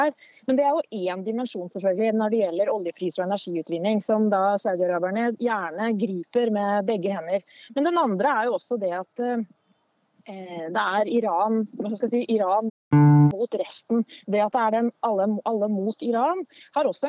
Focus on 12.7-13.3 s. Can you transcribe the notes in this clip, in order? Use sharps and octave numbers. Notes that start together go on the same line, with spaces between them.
D3